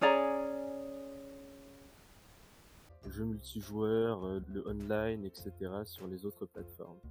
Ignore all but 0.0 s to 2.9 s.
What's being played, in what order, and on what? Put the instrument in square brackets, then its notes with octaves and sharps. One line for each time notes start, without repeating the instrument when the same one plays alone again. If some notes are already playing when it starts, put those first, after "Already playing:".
[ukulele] C#4 G#4 D5 A#5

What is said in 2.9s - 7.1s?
jeux multijoueurs, le online, etc. sur les autres plateformes.